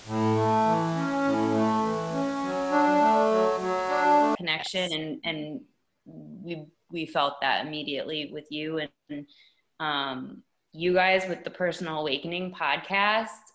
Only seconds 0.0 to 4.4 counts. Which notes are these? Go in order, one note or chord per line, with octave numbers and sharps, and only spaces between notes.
A2
A3
E3
C#4
A2
A3
E3
C#4
F#3
D4
A3
F#3
F#3
D4
A3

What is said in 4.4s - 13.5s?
connection yes. and and we we felt that immediately with you and um you guys with the personal awakening podcast.